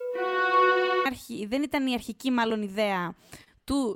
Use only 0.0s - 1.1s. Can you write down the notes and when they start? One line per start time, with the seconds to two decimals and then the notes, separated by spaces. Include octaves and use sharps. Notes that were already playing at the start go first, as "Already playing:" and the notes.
Already playing: B4
0.15 F4 F#4
0.54 B4